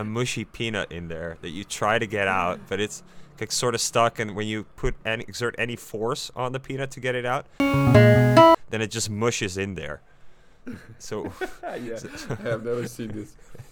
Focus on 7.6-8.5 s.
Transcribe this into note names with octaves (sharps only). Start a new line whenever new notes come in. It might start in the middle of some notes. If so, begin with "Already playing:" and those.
Already playing: C#4
C#3
B2
A#2 G#3
B2
E4